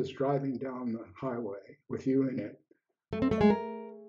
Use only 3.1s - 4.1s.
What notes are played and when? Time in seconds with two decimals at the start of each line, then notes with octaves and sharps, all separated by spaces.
3.13 A3
3.22 C4
3.31 A3
3.41 G#3
3.50 A#4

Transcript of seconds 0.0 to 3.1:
is driving down the highway with you in it.